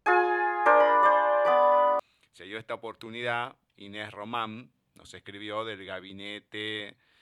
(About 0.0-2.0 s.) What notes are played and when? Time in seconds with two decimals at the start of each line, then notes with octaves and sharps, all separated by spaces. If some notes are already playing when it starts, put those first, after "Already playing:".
0.06 F4 G#4 G#5
0.66 D4 A#4 C5
0.80 B5
1.03 C5 D5
1.45 B3 B5 D6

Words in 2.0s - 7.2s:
Se dio esta oportunidad, Inés Román nos escribió del gabinete